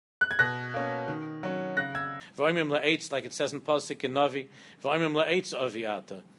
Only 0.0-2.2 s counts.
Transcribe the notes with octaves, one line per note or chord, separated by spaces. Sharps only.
F#6
G#6
B2 F#6 A#6
A#3 C#4
D#3
F#3 C#4
C#3 F#6 A#6
E6 G#6